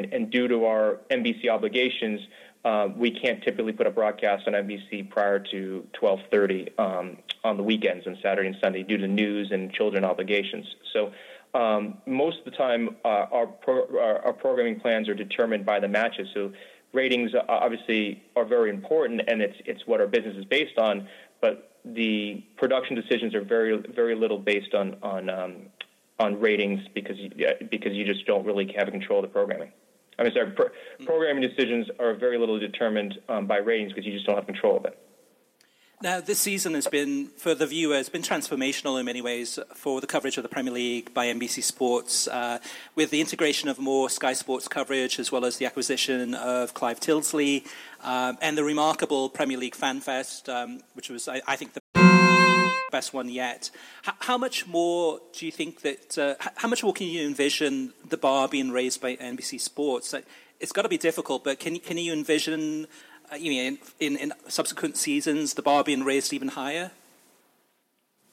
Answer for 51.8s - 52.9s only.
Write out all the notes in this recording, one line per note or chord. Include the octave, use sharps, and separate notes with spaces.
F3 F#3 A#3 C5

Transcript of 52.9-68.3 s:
best one yet. H- how much more do you think that, uh, how much more can you envision the bar being raised by NBC Sports? It's got to be difficult, but can, can you envision uh, you mean in, in subsequent seasons the bar being raised even higher?